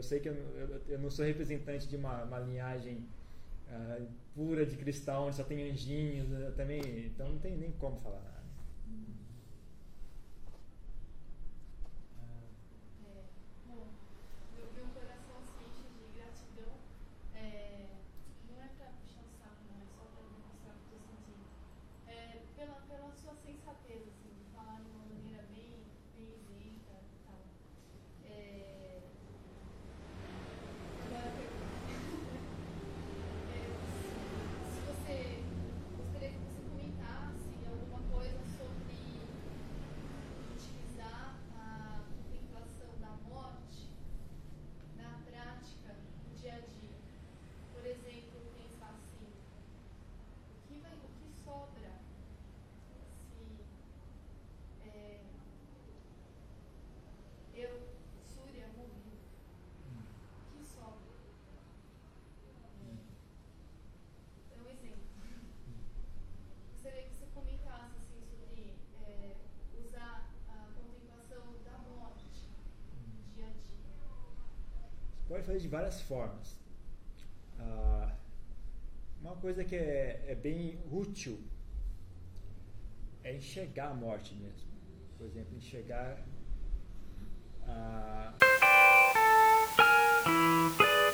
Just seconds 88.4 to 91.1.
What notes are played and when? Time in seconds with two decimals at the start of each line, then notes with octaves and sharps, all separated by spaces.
88.42 C5
88.62 B4 C5 D5 G5
89.15 A4
89.79 A#4 G#5 F6
90.26 E3 E4
90.80 G#4 B4 D5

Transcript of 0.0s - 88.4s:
eu sei que eu, eu, eu não sou representante de uma, uma linhagem uh, pura de cristal, onde só tem anjinhos, também, então não tem nem como falar nada. De várias formas. Ah, uma coisa que é, é, bem útil é enxergar a morte mesmo. Por exemplo, enxergar. Ah,